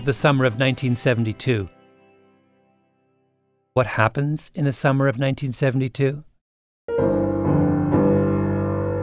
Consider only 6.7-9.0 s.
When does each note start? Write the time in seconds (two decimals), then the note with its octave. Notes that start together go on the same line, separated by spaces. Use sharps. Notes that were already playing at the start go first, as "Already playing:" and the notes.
6.88 A#4
6.98 G1 G2 E3 C5
7.45 G1 F2 D3
7.91 G1 G2 E3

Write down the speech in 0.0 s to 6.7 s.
the summer of 1972. What happens in the summer of 1972?